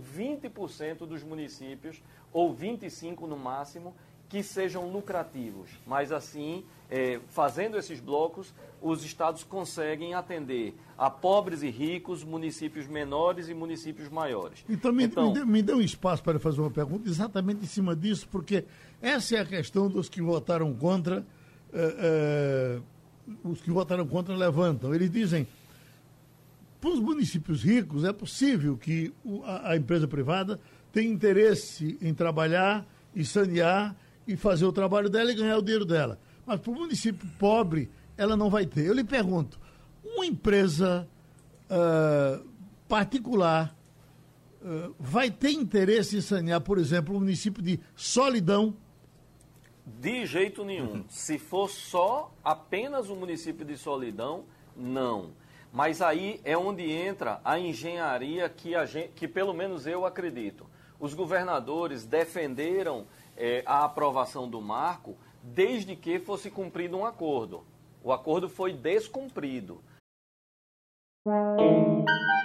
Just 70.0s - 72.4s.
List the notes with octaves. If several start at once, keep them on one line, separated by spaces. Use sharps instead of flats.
G#3
D#3 E3 A3
A#5 F#6 G6
G5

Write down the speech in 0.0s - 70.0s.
20% dos municípios, ou 25% no máximo, que sejam lucrativos. Mas assim, é, fazendo esses blocos, os estados conseguem atender a pobres e ricos, municípios menores e municípios maiores. Então, me, então, me, dê, me dê um espaço para fazer uma pergunta exatamente em cima disso, porque essa é a questão dos que votaram contra. É, é os que votaram contra levantam. Eles dizem, para os municípios ricos é possível que a, a empresa privada tenha interesse em trabalhar e sanear e fazer o trabalho dela e ganhar o dinheiro dela. Mas para o município pobre, ela não vai ter. Eu lhe pergunto, uma empresa uh, particular uh, vai ter interesse em sanear, por exemplo, o município de Solidão, de jeito nenhum. Se for só apenas o município de Solidão, não. Mas aí é onde entra a engenharia que, a gente, que pelo menos eu acredito. Os governadores defenderam é, a aprovação do marco desde que fosse cumprido um acordo. O acordo foi descumprido.